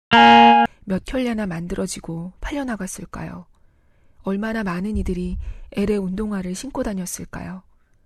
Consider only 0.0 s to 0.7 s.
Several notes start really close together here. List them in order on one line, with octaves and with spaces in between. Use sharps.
A#3 A#5 G#5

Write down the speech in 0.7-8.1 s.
몇 켤레나 만들어지고 팔려나갔을까요? 얼마나 많은 이들이 L의 운동화를 신고 다녔을까요?